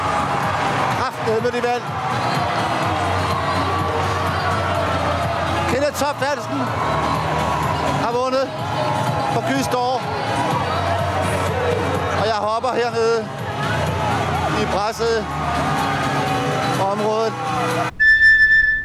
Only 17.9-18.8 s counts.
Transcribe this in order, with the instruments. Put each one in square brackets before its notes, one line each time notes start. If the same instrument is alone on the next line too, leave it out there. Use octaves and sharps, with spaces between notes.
[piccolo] A6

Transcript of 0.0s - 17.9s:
Aften med de valg. Kenneth Toft Hansen har vundet på Kystår. Og jeg hopper hernede i presset området.